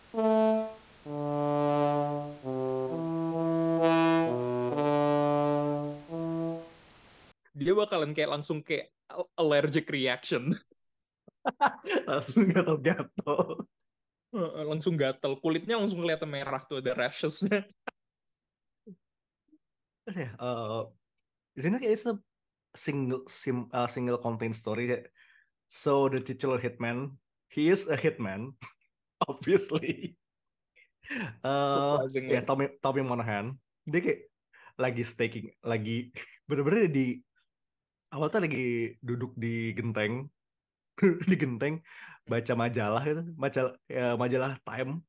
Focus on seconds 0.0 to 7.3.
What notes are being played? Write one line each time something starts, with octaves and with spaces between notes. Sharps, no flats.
A3
D3
C3
E3
E3
E3
B2
D3
E3